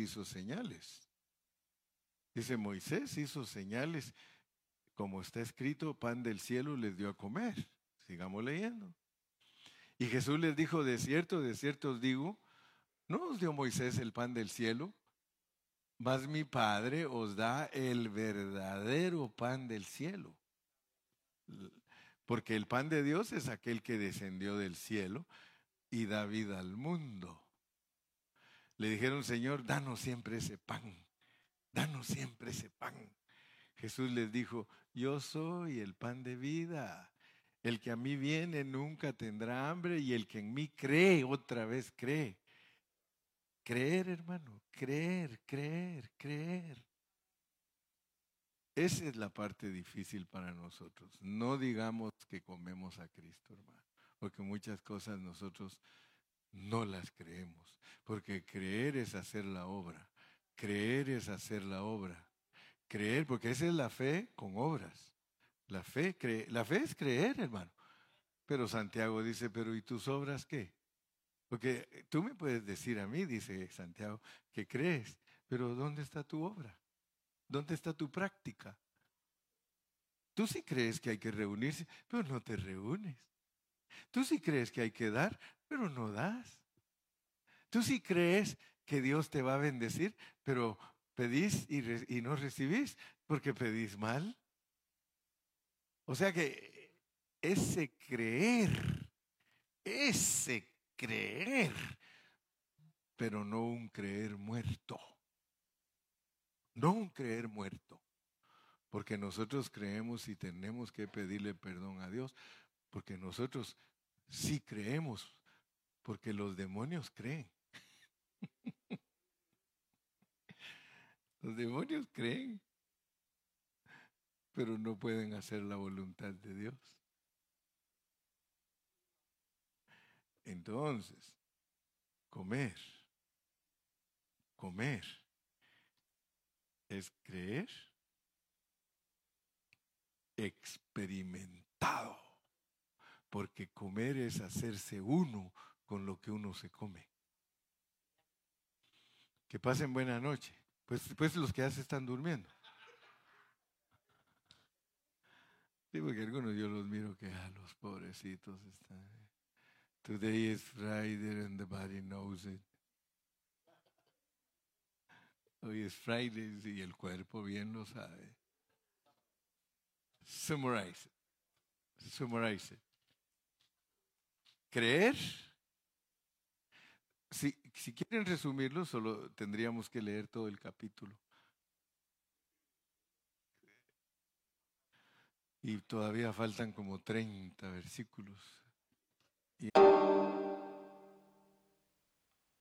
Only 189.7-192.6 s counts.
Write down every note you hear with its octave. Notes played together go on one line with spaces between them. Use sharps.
D#3 G3 D4